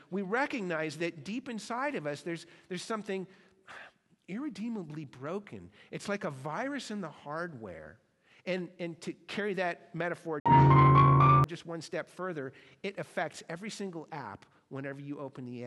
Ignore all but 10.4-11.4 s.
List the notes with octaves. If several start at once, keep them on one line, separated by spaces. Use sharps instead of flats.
F#1 E2 C#3 F#3 A#5
C6
C#6
D6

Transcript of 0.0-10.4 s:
we recognize that deep inside of us, there's, there's something irredeemably broken. It's like a virus in the hardware. And, and to carry that metaphor